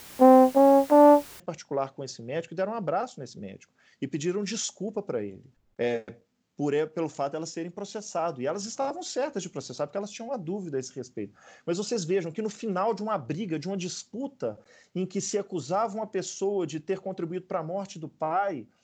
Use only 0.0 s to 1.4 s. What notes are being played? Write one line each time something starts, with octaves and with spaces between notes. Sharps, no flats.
C4
C#4
D4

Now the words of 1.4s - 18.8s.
particular com esse médico deram um abraço nesse médico e pediram desculpa para ele. É, por, pelo fato de elas serem processado. E elas estavam certas de processar, porque elas tinham uma dúvida a esse respeito. Mas vocês vejam que no final de uma briga, de uma disputa, em que se acusava uma pessoa de ter contribuído para a morte do pai,